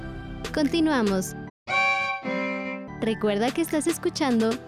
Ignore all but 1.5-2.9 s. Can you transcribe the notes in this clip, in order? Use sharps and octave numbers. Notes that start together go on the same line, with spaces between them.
C#5 G5
G3 C4